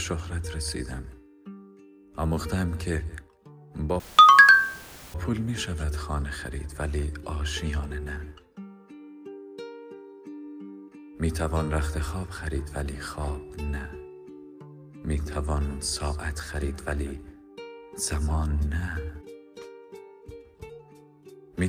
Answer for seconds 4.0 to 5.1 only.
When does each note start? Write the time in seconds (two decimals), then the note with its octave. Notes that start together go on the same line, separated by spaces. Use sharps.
4.19 D#6
4.29 C#6
4.39 G#6
4.49 G6